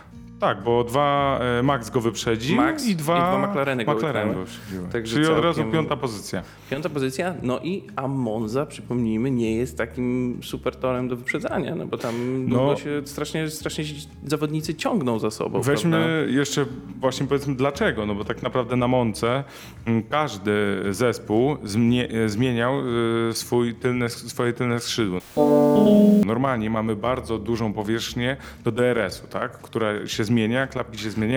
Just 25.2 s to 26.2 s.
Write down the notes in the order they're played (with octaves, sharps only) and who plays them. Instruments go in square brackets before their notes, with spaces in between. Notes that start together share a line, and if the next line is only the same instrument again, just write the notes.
[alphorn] D3 [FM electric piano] B3
[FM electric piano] G#3
G#3
F#3